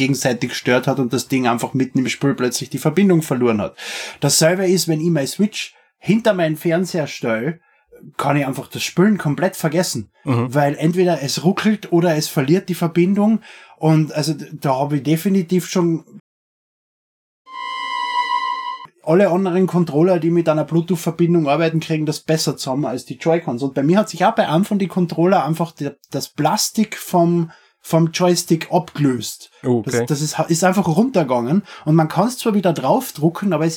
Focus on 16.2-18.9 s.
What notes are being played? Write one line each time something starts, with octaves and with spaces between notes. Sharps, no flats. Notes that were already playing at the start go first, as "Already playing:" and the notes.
B5 C6